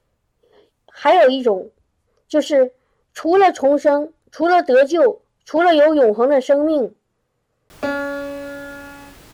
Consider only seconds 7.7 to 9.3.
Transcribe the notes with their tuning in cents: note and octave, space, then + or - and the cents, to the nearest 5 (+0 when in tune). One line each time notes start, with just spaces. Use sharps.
C#4 +30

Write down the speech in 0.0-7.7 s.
还有一种，就是除了重生，除了得救，除了有永恒的生命，